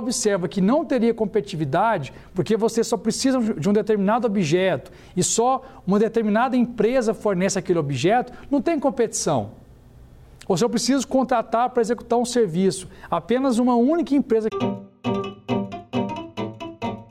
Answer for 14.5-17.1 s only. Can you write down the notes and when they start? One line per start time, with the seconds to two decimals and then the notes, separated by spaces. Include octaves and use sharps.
14.52 G4
14.60 B2 G3 A#3 G#4
15.05 B2 G3 A#3 F#4
15.15 G4
15.24 F#4
15.49 B2 G3 A#3 F#4
15.72 F4
15.93 B2 G3 A#3 F#4
16.09 D#4
16.16 E4
16.37 A2 F#3 A3 E4
16.61 E4
16.82 A2 F#3 A3 A#3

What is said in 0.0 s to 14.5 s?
observa que não teria competitividade, porque você só precisa de um determinado objeto e só uma determinada empresa fornece aquele objeto, não tem competição. Ou se eu preciso contratar para executar um serviço, apenas uma única empresa